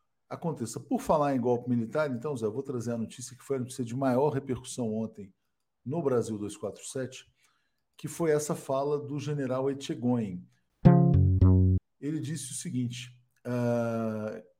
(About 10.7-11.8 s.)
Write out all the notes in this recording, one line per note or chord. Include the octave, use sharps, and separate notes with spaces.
C#3 F3
F#2
F#2